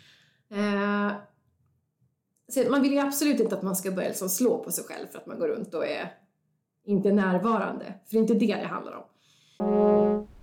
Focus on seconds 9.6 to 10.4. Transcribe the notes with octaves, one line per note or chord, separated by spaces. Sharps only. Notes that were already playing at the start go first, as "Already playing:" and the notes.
Already playing: F#3 G#3
F2 C3 D#3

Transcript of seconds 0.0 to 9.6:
Eh, man vill ju absolut inte att man ska börja liksom slå på sig själv för att man går runt och är inte närvarande. För det är inte det det handlar om.